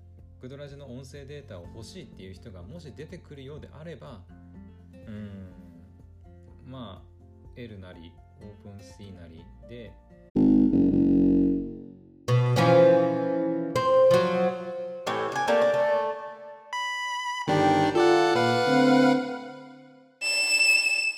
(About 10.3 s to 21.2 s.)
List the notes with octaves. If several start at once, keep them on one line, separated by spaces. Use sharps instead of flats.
G#1
F#1
F#1
B2
E3 F3 C#4
C4
F3 F#3
A2 E3 G4
D4 G#5
A3 A#3 G4 D5
D4
A3
B5
G1 D#3 D4 G4 G5
F4 A4 D5 F#5
A#2 B4 F5 F#5
D3 A3 C4
E7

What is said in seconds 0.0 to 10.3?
グドラジの音声データを欲しいっていう人がもし出てくるようであれば、うん、まあ、L なり、オープン C なりで